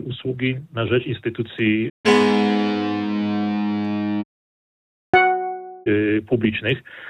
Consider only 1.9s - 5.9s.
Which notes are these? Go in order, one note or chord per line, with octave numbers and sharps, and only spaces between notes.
G#2 G#3 B3
F#4 F#5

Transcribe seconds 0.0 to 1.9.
usługi na rzecz instytucji